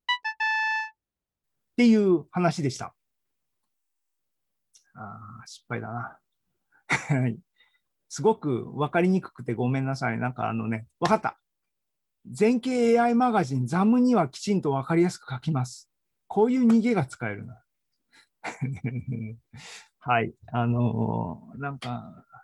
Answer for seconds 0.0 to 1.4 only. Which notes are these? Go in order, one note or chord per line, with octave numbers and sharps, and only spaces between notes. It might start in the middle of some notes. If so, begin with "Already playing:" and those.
B5
A5
A5